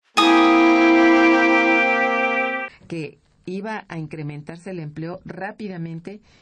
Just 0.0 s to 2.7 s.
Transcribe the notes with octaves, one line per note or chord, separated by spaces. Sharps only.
A#3 C4 E4 G4 G#5 D#6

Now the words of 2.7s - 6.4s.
que iba a incrementarse el empleo rápidamente